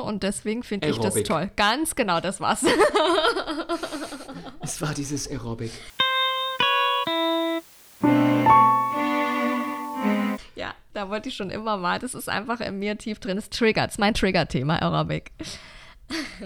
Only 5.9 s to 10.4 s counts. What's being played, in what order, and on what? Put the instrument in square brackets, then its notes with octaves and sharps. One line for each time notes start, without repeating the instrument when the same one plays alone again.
[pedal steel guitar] C5
B4 C#5
E4
[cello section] B2 A3 C4 [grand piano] D4
[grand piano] A5 C#6
[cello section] B3 D4
G#3 B3 C4